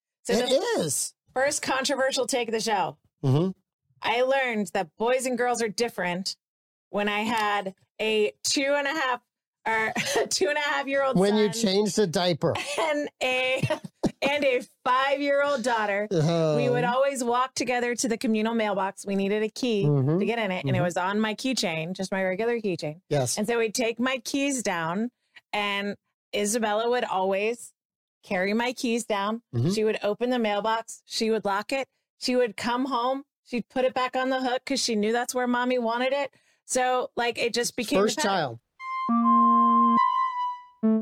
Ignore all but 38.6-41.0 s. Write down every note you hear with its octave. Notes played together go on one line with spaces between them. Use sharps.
C6
A#3 D6
C6
B5
A3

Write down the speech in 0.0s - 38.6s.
So It is. first controversial take of the show. hmm I learned that boys and girls are different when I had a two and a half or two and a half year old When you son changed the diaper, and a and a five year old daughter. we would always walk together to the communal mailbox. We needed a key Mhm. to get in it, and it Mhm. was on my keychain, just my regular keychain. yes. And so we'd take my keys down, and Isabella would always carry my keys down. Mhm. She would open the mailbox, she would lock it, she would come home, she'd put it back on the hook because she knew that's where mommy wanted it. So, like, it just became First child.